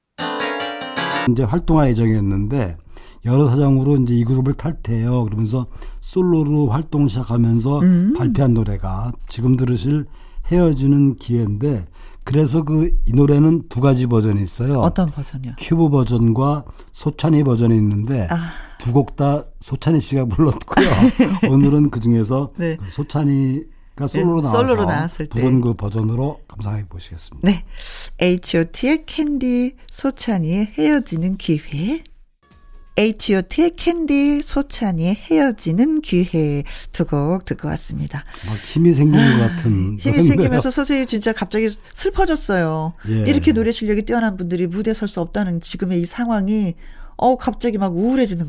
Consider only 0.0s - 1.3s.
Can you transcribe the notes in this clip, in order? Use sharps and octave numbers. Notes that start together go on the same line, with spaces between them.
A3 B3 C4 D4
C#4 A#4 F5 G#5
D5 E5 G5
C4
C#3 F3 C#4 E4 G4 B4
D4 A4 A#4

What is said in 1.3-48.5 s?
이제 활동할 예정이었는데 여러 사정으로 이제 이 그룹을 탈퇴해요. 그러면서 솔로로 활동 시작하면서 음. 발표한 노래가 지금 들으실 헤어지는 기회인데 그래서 그이 노래는 두 가지 버전이 있어요. 어떤 버전이요? 큐브 버전과 소찬휘 버전이 있는데 아. 두곡 다 소찬휘 씨가 불렀고요. 오늘은 그 중에서 네. 그 소찬휘가 솔로로, 네, 솔로로 나왔을 때 부른 그 버전으로 감상해 보시겠습니다. 네, H.O.T의 캔디, 소찬휘의 헤어지는 기회. H.O.T의 캔디, 소찬휘의 헤어지는 기회 두곡 듣고 왔습니다. 막 힘이 생기는 아, 것 같은. 힘이 생기면서 선생님 진짜 갑자기 슬퍼졌어요. 예. 이렇게 노래 실력이 뛰어난 분들이 무대에 설수 없다는 지금의 이 상황이 어 갑자기 막 우울해지는